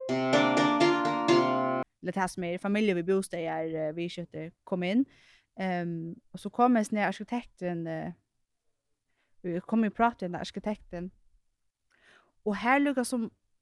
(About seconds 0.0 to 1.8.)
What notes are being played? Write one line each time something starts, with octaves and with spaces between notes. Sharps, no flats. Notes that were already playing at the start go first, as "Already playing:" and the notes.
Already playing: C5
C3
A#3 D4 D5
A#3 D4 D5
A#3 F4 F5
A#3
C3 F4 F5